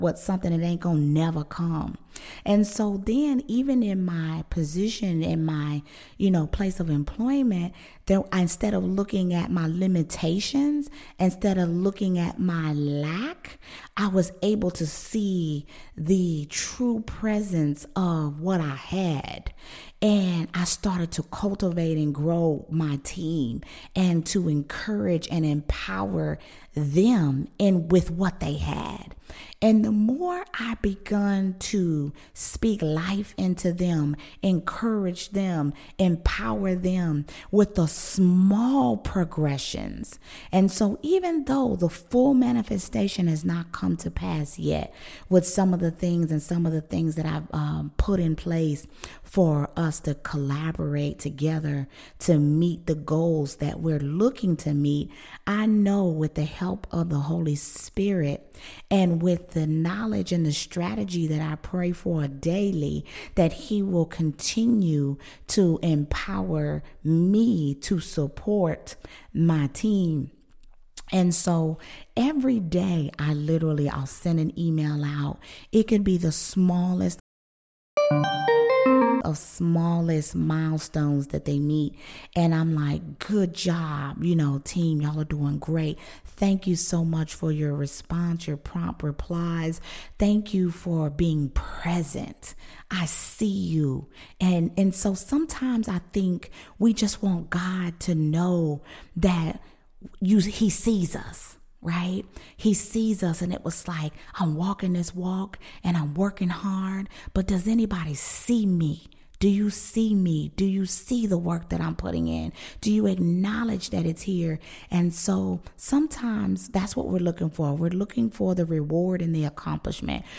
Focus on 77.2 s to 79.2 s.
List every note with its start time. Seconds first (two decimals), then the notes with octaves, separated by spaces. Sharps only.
77.97 D5
78.11 D3
78.24 G5
78.48 A#4
78.70 C5
78.86 C4
79.01 A#3